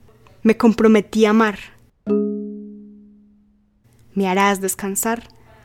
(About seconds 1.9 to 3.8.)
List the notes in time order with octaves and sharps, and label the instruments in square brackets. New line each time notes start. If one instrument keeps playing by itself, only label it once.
[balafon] G#3 C#4 G#4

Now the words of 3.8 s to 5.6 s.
me harás descansar.